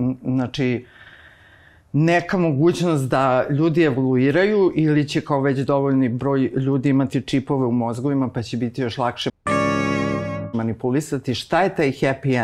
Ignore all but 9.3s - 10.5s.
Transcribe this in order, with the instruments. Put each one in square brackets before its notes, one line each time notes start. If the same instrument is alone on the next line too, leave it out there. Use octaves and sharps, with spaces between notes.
[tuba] C#2 [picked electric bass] G#2 E3 [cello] C#4 C#5 [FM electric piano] D5